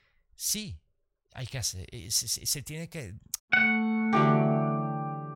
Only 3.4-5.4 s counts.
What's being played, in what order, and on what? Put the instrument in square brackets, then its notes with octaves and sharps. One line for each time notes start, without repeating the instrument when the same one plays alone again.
[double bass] A3 [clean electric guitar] F#5
[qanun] D3 E3 F#3 [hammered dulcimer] G4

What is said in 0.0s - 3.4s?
Sí, hay que hacer, eh, se, tiene que,